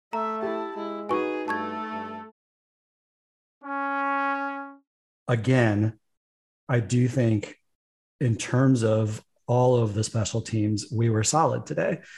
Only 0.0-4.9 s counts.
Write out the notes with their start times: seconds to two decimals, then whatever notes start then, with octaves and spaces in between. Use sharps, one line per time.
0.13 A3 E5 A#5
0.42 E4 G4 A5
0.76 G#3 E4
1.09 D#4 F#4 G#4 B4 G#5 C#6
1.48 G2 A3 A4 A5 C#6 G#6
1.93 G2
3.62 C#4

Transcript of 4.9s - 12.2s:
again, I do think in terms of all of the special teams, we were solid today.